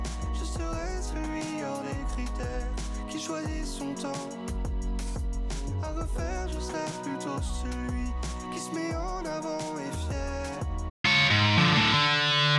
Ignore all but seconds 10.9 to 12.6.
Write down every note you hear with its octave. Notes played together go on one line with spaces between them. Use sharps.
F4 C#5
G#2
D3 F3
A2 D3
D3